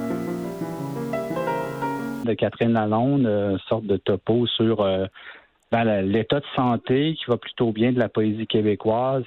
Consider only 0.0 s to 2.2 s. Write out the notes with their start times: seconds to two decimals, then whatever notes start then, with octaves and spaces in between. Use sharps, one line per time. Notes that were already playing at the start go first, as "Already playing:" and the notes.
Already playing: A#2 A#3 C#4 E5
0.10 F3
0.27 F3
0.44 G3
0.61 E3
0.78 C#3
0.96 A#3
1.13 G3 E5
1.30 E3
1.36 C5
1.47 C#3 A#4
1.64 C#3
1.82 C#4 A#4
1.99 A#3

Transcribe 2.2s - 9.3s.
de Catherine Lalonde, sorte de topo sur ben, l'état de santé qui va plutôt bien de la poésie québécoise.